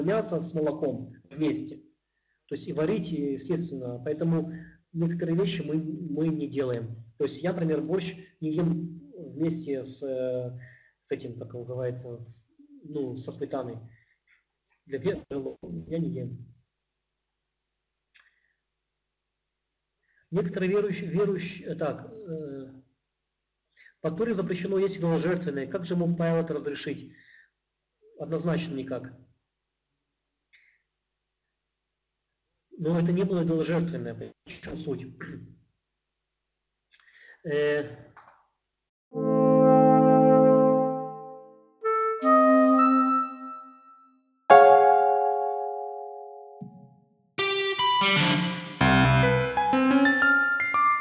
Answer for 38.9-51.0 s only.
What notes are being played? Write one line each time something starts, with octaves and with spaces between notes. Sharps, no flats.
D#3 A3 C4
A4
C4 D#5
E6
G#4 C#5 F5 F#5 G#5
G4
B5
G3
D3 F3
C2
C2
B4
G#5
C4
C#4
A6
F6
C7
D6